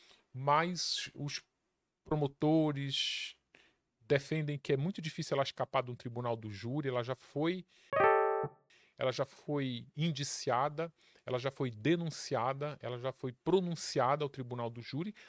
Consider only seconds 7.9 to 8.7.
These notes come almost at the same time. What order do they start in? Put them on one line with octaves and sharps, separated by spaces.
C#5 D#5 G4 A4